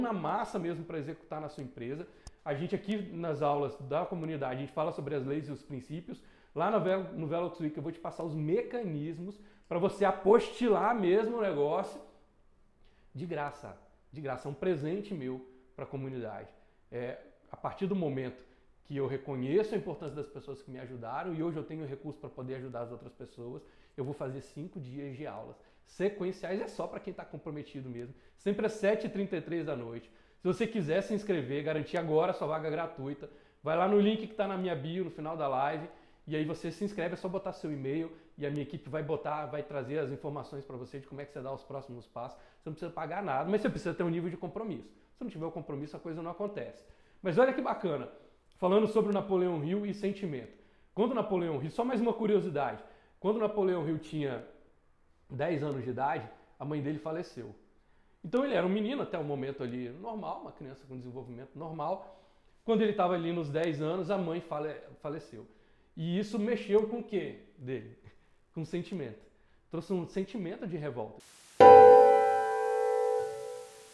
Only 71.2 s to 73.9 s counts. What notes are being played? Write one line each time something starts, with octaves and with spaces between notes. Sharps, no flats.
A4 B4 C#5 G5 B5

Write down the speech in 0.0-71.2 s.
na massa mesmo para executar na sua empresa. A gente aqui nas aulas da comunidade, a gente fala sobre as leis e os princípios. Lá no, no Velox Week eu vou te passar os mecanismos para você apostilar mesmo o negócio de graça de graça, é um presente meu para a comunidade. É, a partir do momento que eu reconheço a importância das pessoas que me ajudaram e hoje eu tenho recurso para poder ajudar as outras pessoas, eu vou fazer cinco dias de aulas. Sequenciais é só para quem está comprometido mesmo. Sempre às 7h33 da noite. Se você quiser se inscrever, garantir agora a sua vaga gratuita, vai lá no link que está na minha bio, no final da live, e aí você se inscreve, é só botar seu e-mail e a minha equipe vai botar, vai trazer as informações para você de como é que você dá os próximos passos. Você não precisa pagar nada, mas você precisa ter um nível de compromisso. Se não tiver o compromisso, a coisa não acontece. Mas olha que bacana, falando sobre o Napoleão Hill e sentimento. Quando o Napoleão Hill, só mais uma curiosidade, quando o Napoleão Hill tinha 10 anos de idade, a mãe dele faleceu. Então ele era um menino até o momento ali normal, uma criança com desenvolvimento normal. Quando ele estava ali nos 10 anos, a mãe fale, faleceu. E isso mexeu com o quê dele? Com sentimento. Trouxe um sentimento de revolta.